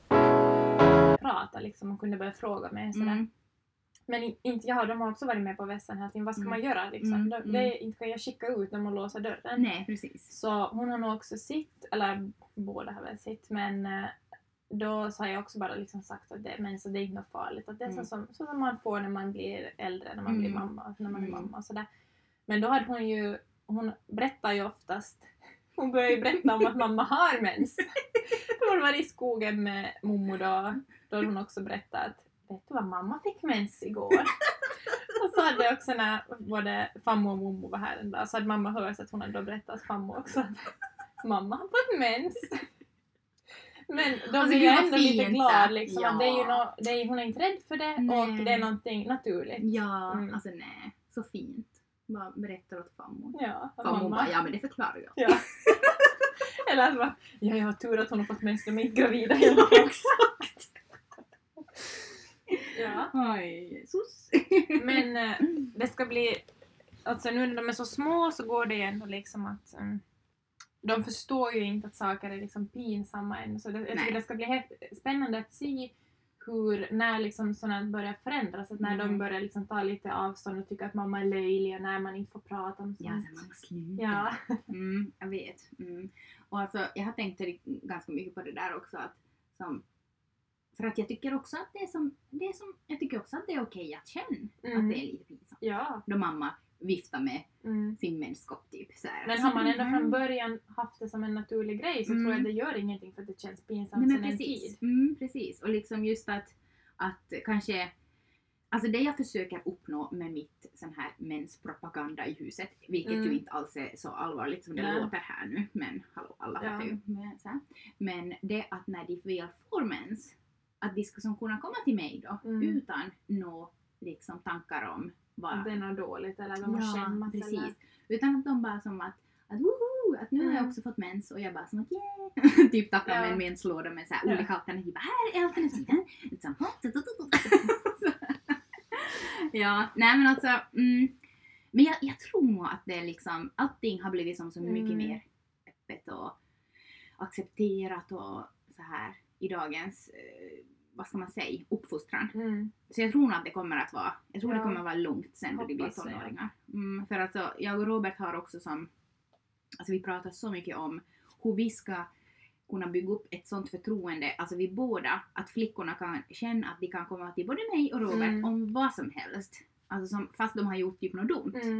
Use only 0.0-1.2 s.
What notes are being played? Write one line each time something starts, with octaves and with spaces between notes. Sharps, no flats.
B2 G#3 C#4 E4
E2 C#3 G#3 C#4 E4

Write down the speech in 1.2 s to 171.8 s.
prata liksom, och kunde börja fråga mig sådär. Mm. Men inte jag, de har också varit med på vässan hela tiden. Vad ska Mm. man göra liksom? Mm, Det, mm. det, inte kan jag skicka ut dem och låsa dörren. Nej, precis. Så hon har nog också sitt, eller båda har väl sitt, men eh, då så har jag också bara liksom sagt att det, men så det är inte farligt. Att det är Mm. så, som, så som man får när man blir äldre, när man Mm. blir mamma, när man är Mm. mamma och sådär. Men då hade hon ju, hon berättar ju oftast, hon börjar ju berätta om att mamma har mens. Då hon var i skogen med mommo då, då hade hon också berättat att vet du vad mamma fick mens igår? och så hade också när både fammo och mommo var här en dag så hade mamma hört att hon hade då berättat fammo också att mamma har fått mens. Men då Alltså, blir vad ändå lite fint glad det. liksom Ja. att det är ju no, det är, hon är inte rädd för det Nej. och det är någonting naturligt. Ja, Mm. alltså nej. Så fint. Bara berättar åt farmor. Ja, Farmor bara, ja men det förklarar jag. Ja. Eller att bara, ja jag har tur att hon har fått mens, de är inte gravida hela Exakt! Ja. Oj, Jesus. Men eh, det ska bli, alltså nu när de är så små så går det ju ändå liksom att um, de förstår ju inte att saker är liksom pinsamma än. Så det, jag tycker det ska bli spännande att se hur, när liksom sådant börjar förändras, att när Mm. de börjar liksom ta lite avstånd och tycka att mamma är löjlig och när man inte får prata om Ja, sånt. så mamma sluta. Ja. Mm, jag vet. Mm. Och alltså, jag har tänkt ganska mycket på det där också. Att, som, för att jag tycker också att det är som, det är som jag tycker också att det är okej att känna Mm. att det är lite pinsamt. Ja. Då mamma viftar med Mm. sin menskopp typ. Så här. Men har man ändå Mm. från början haft det som en naturlig grej så Mm. tror jag att det gör ingenting för att det känns pinsamt Nej, sen men en precis. tid. Mm, precis. Och liksom just att, att kanske Alltså det jag försöker uppnå med mitt sån här menspropaganda i huset, vilket Mm. ju inte alls är så allvarligt som det Nej. låter här nu, men hallå, alla Ja. fattar ju. Men, så här. men det att när de väl får mens, att de ska som kunna komma till mig då Mm. utan nå liksom tankar om Att det är något dåligt eller de måste skämmas precis. eller... Utan att de bara som att att, woho, att nu har jag Mm. också fått mens och jag bara som att yeah! typ tar fram Ja. en menslåda med så här Ja. olika alternativ. Här är alternativen! Ja, nej men alltså. Mm, men jag, jag tror nog att det liksom, allting har blivit som så mycket Mm. mer öppet och accepterat och så här i dagens, eh, vad ska man säga, uppfostran. Mm. Så jag tror nog att det kommer att vara, jag tror Ja. det kommer att vara lugnt sen då de blir tonåringar. Mm, för alltså, jag och Robert har också som, alltså vi pratar så mycket om hur vi ska kunna bygga upp ett sånt förtroende, alltså vi båda, att flickorna kan känna att de kan komma till både mig och Robert Mm. om vad som helst. Alltså som, fast de har gjort typ något dumt, Mm.